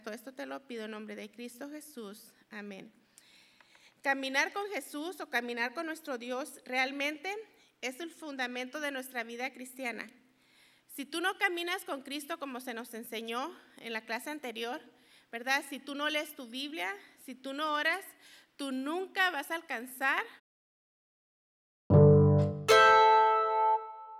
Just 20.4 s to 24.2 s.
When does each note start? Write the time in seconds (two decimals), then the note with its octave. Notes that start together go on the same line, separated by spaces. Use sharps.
21.90 G2 D3
22.69 A4 C5 E5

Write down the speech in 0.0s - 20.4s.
Todo esto te lo pido en nombre de Cristo Jesús. Amén. Caminar con Jesús o caminar con nuestro Dios realmente es el fundamento de nuestra vida cristiana. Si tú no caminas con Cristo como se nos enseñó en la clase anterior, ¿verdad? Si tú no lees tu Biblia, si tú no oras, tú nunca vas a alcanzar